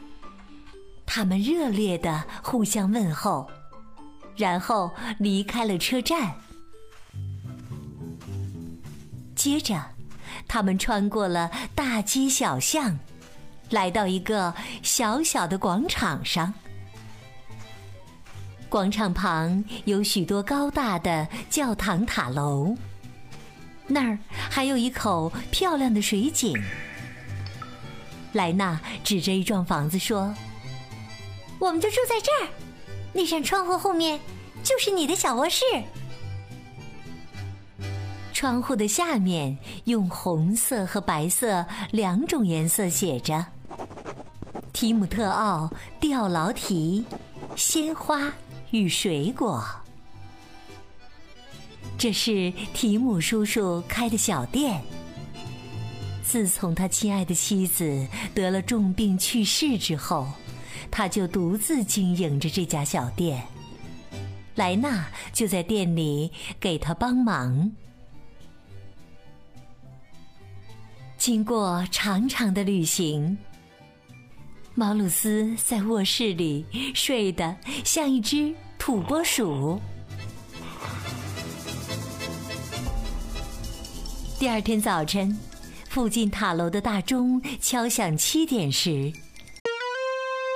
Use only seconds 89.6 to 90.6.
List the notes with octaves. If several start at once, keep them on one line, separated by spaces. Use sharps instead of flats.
A#4
B4
C5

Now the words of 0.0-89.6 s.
他们热烈的互相问候，然后离开了车站。接着，他们穿过了大街小巷，来到一个小小的广场上。广场旁有许多高大的教堂塔楼，那儿还有一口漂亮的水井。莱娜指着一幢房子说。我们就住在这儿，那扇窗户后面就是你的小卧室。窗户的下面用红色和白色两种颜色写着“提姆特奥吊劳提鲜花与水果”。这是提姆叔叔开的小店。自从他亲爱的妻子得了重病去世之后。他就独自经营着这家小店，莱娜就在店里给他帮忙。经过长长的旅行，毛鲁斯在卧室里睡得像一只土拨鼠。第二天早晨，附近塔楼的大钟敲响七点时。